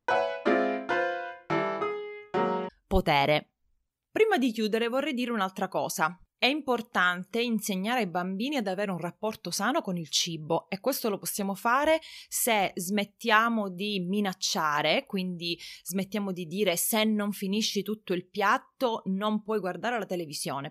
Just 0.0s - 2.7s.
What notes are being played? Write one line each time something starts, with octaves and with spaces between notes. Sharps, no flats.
B4 C#5 E5 F#5 G#5
G#3 C4 E4 F4 D5
F4 B4 C5
E3 G3 A4
G#4 D#6
F#3 G#3 A#3